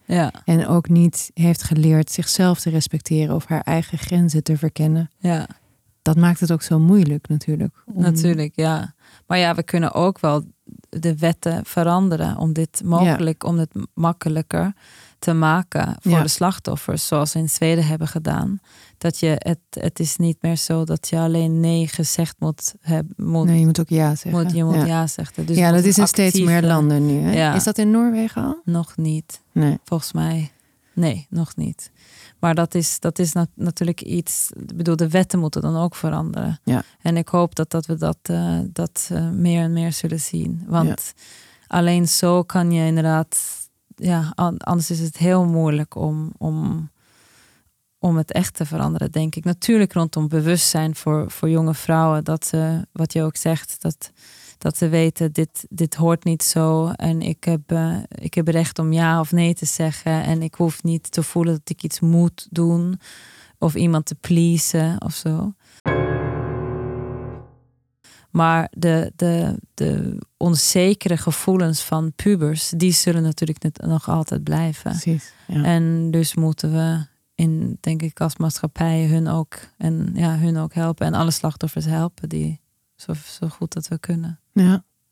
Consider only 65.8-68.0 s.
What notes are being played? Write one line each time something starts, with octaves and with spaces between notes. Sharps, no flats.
D#1 B2 D3 C5 G#6 C#7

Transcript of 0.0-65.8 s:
ja, En ook niet heeft geleerd zichzelf te respecteren of haar eigen grenzen te verkennen. ja. Dat maakt het ook zo moeilijk natuurlijk. om- Natuurlijk, ja. Maar ja, we kunnen ook wel de wetten veranderen om dit mogelijk, om het makkelijker te maken voor Ja. de slachtoffers, zoals we in Zweden hebben gedaan. Dat je het, het is niet meer zo dat je alleen nee gezegd moet hebben. Moet, Nee, je moet ook ja zeggen. moet, je moet ja, ja. zeggen. Dus ja, dat is in steeds meer landen nu. Hè? Is dat in Noorwegen al? Nog niet, Nee. volgens mij. Nee, nog niet. Maar dat is, dat is nat- natuurlijk iets. Ik bedoel, de wetten moeten dan ook veranderen. Ja. En ik hoop dat, dat we dat, eh, dat eh, meer en meer zullen zien. Want alleen zo kan je inderdaad. Ja, an- anders is het heel moeilijk om, om, om het echt te veranderen, denk ik. Natuurlijk rondom bewustzijn voor, voor jonge vrouwen. Dat ze, wat je ook zegt, dat, dat ze weten, dit, dit hoort niet zo. En ik heb, eh, ik heb recht om ja of nee te zeggen. En ik hoef niet te voelen dat ik iets moet doen. Of iemand te pleasen of zo.